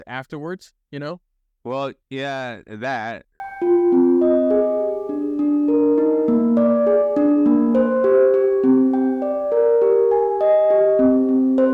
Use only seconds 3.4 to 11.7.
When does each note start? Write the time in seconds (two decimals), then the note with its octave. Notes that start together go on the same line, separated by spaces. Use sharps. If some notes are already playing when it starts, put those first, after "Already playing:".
Already playing: G5
3.62 F4
3.92 C4
4.21 D#5
4.50 G#4
4.80 G4
5.09 D4
5.39 D4
5.68 A#4
5.98 D#4
6.28 A#3
6.57 D5
6.87 G#4
7.16 D4
7.46 A#3
7.75 C5
8.04 G4
8.34 G4
8.63 C4
8.93 G5
9.22 D5
9.52 A#4
9.82 G4
10.11 G#5
10.41 D#5
10.70 G4
10.99 C4
11.29 C4
11.58 C5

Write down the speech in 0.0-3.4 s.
afterwards. You know. Well, yeah, that